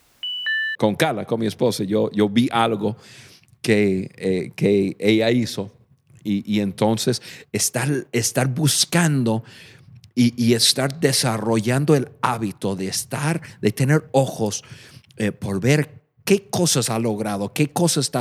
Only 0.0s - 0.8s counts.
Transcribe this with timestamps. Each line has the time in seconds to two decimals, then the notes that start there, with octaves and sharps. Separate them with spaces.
0.23 F#7
0.46 A6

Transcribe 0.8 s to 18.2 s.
con Carla, con mi esposa. Yo, yo vi algo que, eh, que ella hizo y, y entonces estar, estar buscando y, y estar desarrollando el hábito de estar, de tener ojos eh, por ver qué cosas ha logrado, qué cosas está